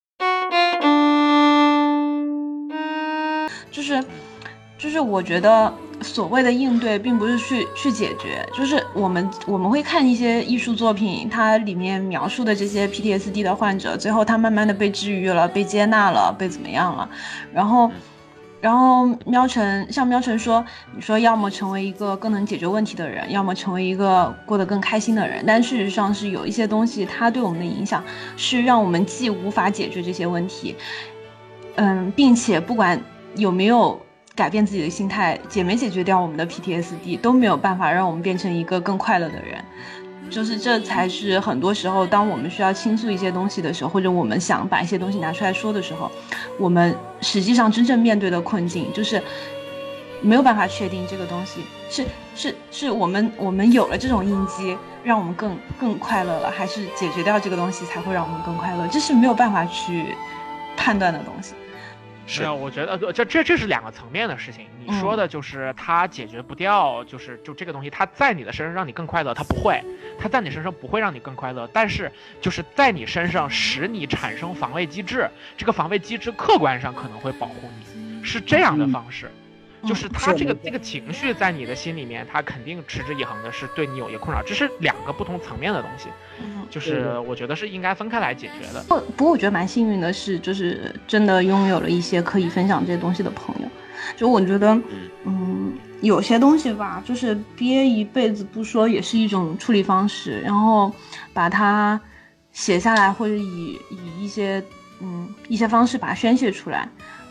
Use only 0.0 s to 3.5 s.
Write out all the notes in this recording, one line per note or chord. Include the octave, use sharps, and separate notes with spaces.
F#4
F4
D4
D#4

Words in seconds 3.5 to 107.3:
就是就是我觉得 所谓的应对，并不是去去解决，就是我们我们会看一些艺术作品，它里面描述的这些 PTSD 的患者，最后他慢慢的被治愈了，被接纳了，被怎么样了，然后。然后喵晨像喵晨说，你说要么成为一个更能解决问题的人，要么成为一个过得更开心的人。但事实上是有一些东西，它对我们的影响是让我们既无法解决这些问题，嗯，并且不管有没有 改变自己的心态，解没解决掉我们的 PTSD，都没有办法让我们变成一个更快乐的人。就是这才是很多时候，当我们需要倾诉一些东西的时候，或者我们想把一些东西拿出来说的时候，我们实际上真正面对的困境，就是没有办法确定这个东西是是是我们我们有了这种应激，让我们更更快乐了，还是解决掉这个东西才会让我们更快乐，这是没有办法去判断的东西。是啊，我觉得这这这是两个层面的事情。你说的就是它解决不掉，就是就这个东西，它在你的身上让你更快乐，它不会，它在你身上不会让你更快乐。但是就是在你身上使你产生防卫机制，这个防卫机制客观上可能会保护你，是这样的方式。就是他这个这个情绪在你的心里面，他肯定持之以恒的是对你有一个困扰，这是两个不同层面的东西。就是我觉得是应该分开来解决的。不不过我觉得蛮幸运的是，就是真的拥有了一些可以分享这些东西的朋友。就我觉得，嗯，有些东西吧，就是憋一辈子不说也是一种处理方式，然后把它写下来，或者以以一些嗯一些方式把它宣泄出来，